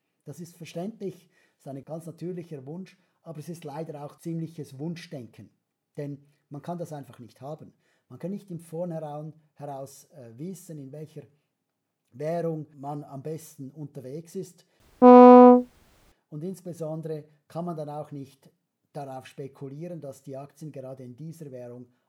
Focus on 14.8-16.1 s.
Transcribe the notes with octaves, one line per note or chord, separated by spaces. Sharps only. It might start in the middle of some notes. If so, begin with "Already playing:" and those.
B3